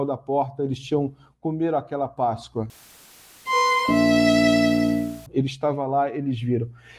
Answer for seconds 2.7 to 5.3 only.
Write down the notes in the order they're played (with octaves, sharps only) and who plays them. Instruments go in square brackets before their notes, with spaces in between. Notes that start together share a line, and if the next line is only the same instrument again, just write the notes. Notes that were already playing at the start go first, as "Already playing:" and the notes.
[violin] B4 C6
[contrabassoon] A#1 [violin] E5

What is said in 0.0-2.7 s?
da porta. Eles tinham comer aquela Páscoa.